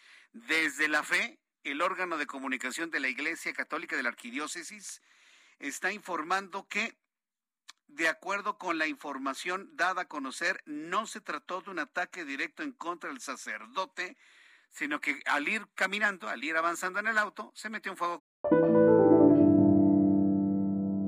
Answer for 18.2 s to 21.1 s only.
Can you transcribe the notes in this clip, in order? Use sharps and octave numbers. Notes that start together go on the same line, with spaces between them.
D5
E3 B4
D5
A2
B4
A2 A4
G4
E3
E4
D3 D4
E4
G2
G2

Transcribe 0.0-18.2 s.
Desde la fe, el órgano de comunicación de la Iglesia Católica de la Arquidiócesis está informando que, de acuerdo con la información dada a conocer, no se trató de un ataque directo en contra del sacerdote, sino que al ir caminando, al ir avanzando en el auto, se metió un fuego